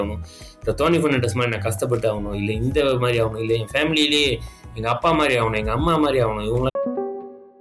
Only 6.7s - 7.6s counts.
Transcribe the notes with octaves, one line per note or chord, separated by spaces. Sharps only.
C#5
B3
G4